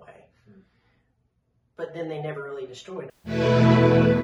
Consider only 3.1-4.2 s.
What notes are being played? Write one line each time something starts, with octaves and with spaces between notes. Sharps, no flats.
E2 B2 A3 E4 B4